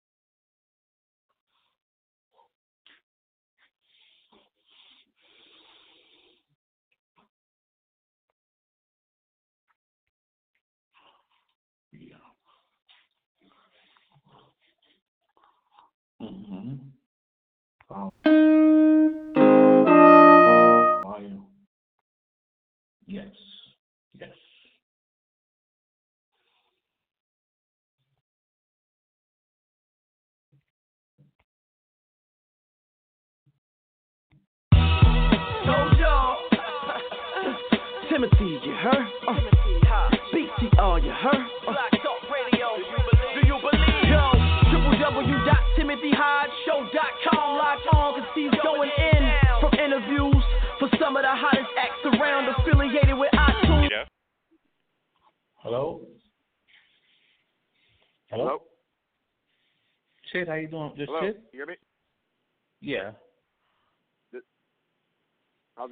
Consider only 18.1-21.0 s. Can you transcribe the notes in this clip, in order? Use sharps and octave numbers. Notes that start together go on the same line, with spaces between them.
D#4
D#3 G#3 C4
F3 D4 D#5
A#2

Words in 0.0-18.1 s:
Mm-hmm. How